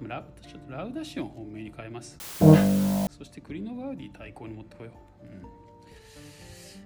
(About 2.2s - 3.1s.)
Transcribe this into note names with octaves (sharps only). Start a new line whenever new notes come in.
G1 D#3